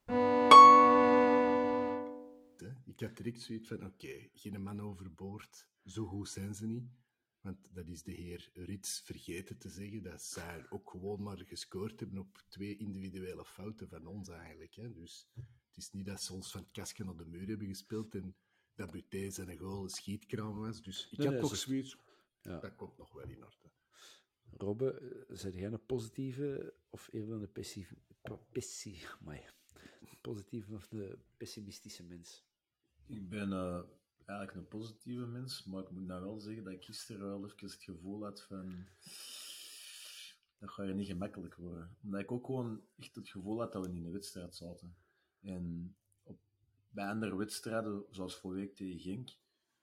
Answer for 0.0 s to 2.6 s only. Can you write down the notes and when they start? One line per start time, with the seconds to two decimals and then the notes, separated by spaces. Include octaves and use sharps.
0.10 B3 D4
0.51 C#6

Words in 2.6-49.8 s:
Hè. Ik had direct zoiets van, oké, geen man overboord. Zo goed zijn ze niet. Want dat is de heer Rits vergeten te zeggen, dat zij ook gewoon maar gescoord hebben op twee individuele fouten van ons eigenlijk. Hè. Dus het is niet dat ze ons van het kastje naar de muur hebben gespeeld en dat Buté zijn goal een schietkraam was. Dus ik nee, heb toch zoiets... Ja. Dat komt nog wel in orde. Robbe, eh, zijn jij een positieve of eerder een positieve of de pessimistische mens? Ik ben uh, eigenlijk een positieve mens, maar ik moet nou wel zeggen dat ik gisteren wel even het gevoel had van dat ga je niet gemakkelijk worden. Omdat ik ook gewoon echt het gevoel had dat we niet in de wedstrijd zaten. En bij andere wedstrijden, zoals vorige week tegen Genk,